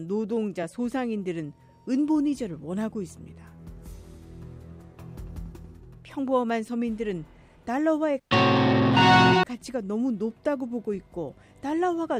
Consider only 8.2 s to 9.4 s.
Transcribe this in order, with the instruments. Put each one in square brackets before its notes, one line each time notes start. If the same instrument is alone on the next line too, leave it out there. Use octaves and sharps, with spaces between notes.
[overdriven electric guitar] A2 C3 [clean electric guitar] F#4 C#5
[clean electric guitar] F3 A#5 [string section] F#4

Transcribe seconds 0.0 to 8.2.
노동자, 소상인들은 은본 위제를 원하고 있습니다. 평범한 서민들은 달러화의